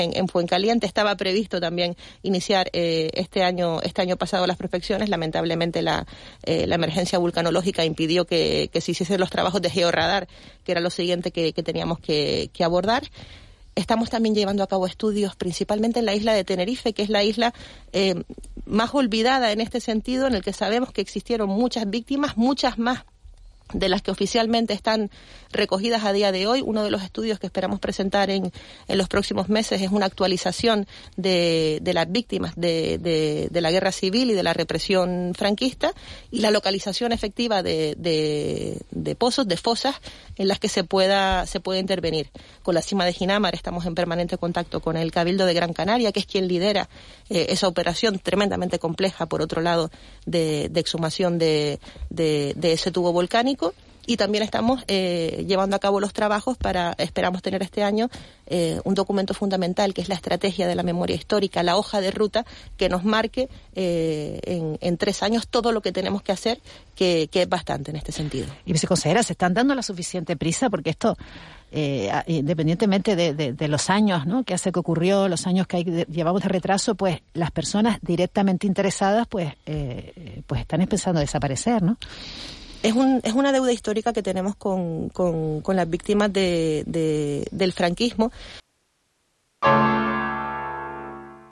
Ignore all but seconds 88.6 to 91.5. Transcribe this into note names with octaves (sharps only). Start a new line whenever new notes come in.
C#2 A3 C#5 C6 D6